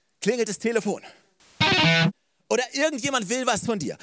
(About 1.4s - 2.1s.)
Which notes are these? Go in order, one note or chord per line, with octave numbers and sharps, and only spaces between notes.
D#4
G4
F#4
D#4
E3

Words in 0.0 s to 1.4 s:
klingelt das Telefon?